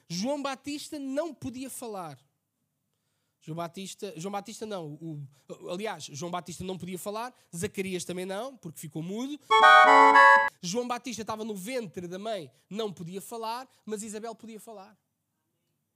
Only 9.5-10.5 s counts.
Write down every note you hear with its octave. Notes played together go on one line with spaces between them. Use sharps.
A4 C#6
D#5 F#5 G5 C#6
C#4 A4 B5
C#5 A5 B5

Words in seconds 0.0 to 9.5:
João Batista não podia falar João Batista, João Batista não, o, aliás, João Batista não podia falar, Zacarias também não, porque ficou mudo.